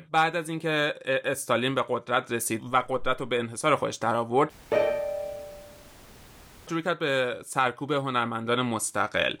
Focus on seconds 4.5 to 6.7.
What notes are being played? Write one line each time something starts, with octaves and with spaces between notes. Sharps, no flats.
A4 D5 D#5 F#5 G5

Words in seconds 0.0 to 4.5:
بعد از اینکه استالین به قدرت رسید و قدرت رو به انحصار خودش در آورد